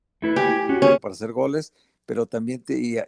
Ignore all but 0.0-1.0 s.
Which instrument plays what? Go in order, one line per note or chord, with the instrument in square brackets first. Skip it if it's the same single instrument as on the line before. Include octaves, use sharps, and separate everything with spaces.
[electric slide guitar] A3 E4 B4
[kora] G4 [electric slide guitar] G#5
[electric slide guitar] C#4 F#4
[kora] C#4 [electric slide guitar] G4 G#4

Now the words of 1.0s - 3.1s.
para hacer goles, pero también y, a,